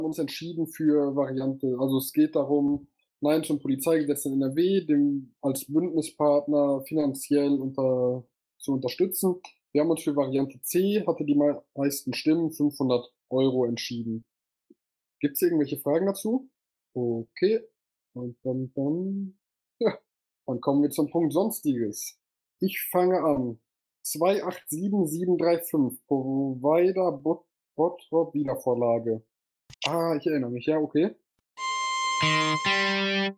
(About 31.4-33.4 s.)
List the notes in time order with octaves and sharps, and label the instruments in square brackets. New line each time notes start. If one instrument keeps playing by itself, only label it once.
[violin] C6
[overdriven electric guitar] D#3
G3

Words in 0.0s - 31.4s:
uns entschieden für Variante, also es geht darum, Nein zum Polizeigesetz in NRW, dem als Bündnispartner finanziell unter, zu unterstützen. Wir haben uns für Variante C, hatte die meisten Stimmen, 500 Euro entschieden. Gibt es irgendwelche Fragen dazu? Okay. Und dann, dann, ja, dann kommen wir zum Punkt Sonstiges. Ich fange an. 287735. Provider Bot Bottrop Wiedervorlage. Ah, ich erinnere mich, ja, okay.